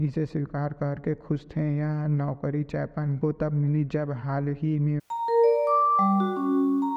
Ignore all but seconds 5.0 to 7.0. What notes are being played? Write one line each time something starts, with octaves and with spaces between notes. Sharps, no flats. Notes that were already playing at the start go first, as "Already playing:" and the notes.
A#5
A#4
D5
D6
G3
F#4
C#4
A#5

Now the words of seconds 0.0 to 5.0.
इसे स्वीकार करके खुश थे। यह नौकरी चैपन को तब मिली जब हाल ही में